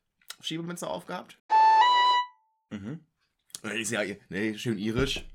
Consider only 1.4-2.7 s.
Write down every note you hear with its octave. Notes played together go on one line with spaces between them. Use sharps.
A5
B5